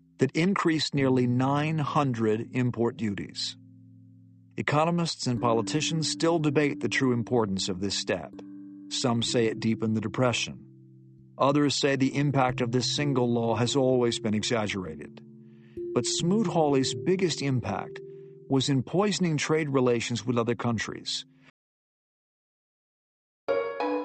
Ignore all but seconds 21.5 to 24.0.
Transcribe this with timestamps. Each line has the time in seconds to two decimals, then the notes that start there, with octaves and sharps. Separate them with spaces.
23.48 A#4 C#5
23.80 D3 B4 G#5